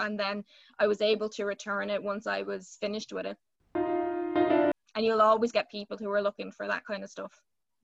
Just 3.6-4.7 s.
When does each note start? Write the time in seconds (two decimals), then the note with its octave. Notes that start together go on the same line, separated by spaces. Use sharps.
3.75 D#4 F4
4.36 D#4 F4
4.50 D4 E4